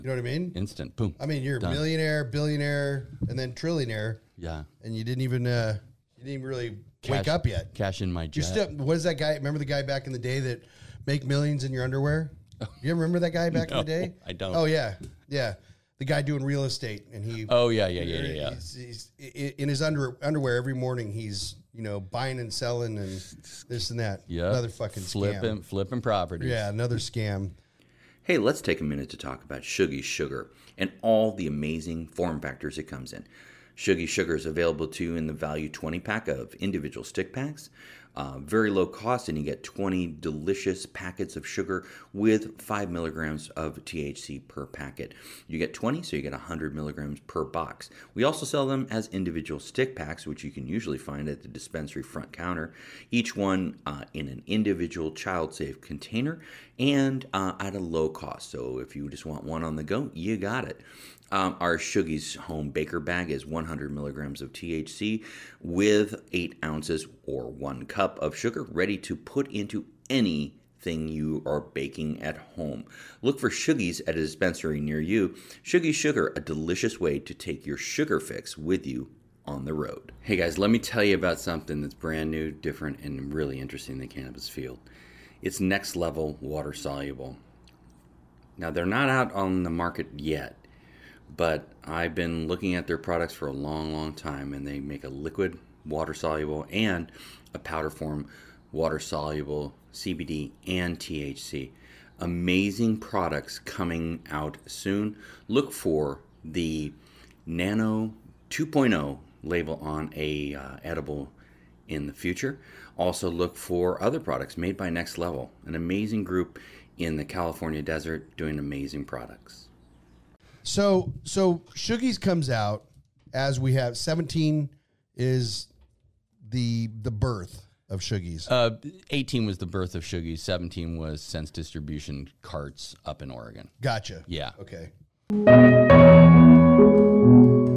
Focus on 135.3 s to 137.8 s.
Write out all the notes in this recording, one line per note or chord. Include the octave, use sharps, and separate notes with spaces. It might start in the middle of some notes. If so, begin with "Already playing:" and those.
Already playing: G#3
B2 D#5
E2 C#5
B3
G#3
B2